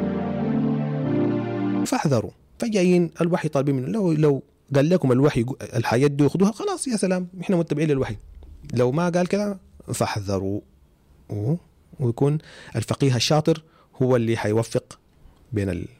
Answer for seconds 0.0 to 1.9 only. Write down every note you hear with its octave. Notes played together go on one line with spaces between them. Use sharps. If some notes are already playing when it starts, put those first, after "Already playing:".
Already playing: F2 D3 G3 A#3
D3 A3 C4
A#2 G3 D4 F4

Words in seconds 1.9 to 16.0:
فاحذروا. فجايين الوحي طالبين منه. لو لو قال لكم الوحي الحياة دي خذوها خلاص يا سلام إحنا متبعين للوحي. لو ما قال كذا فاحذروا. ويكون الفقيه الشاطر هو اللي حيوفق بين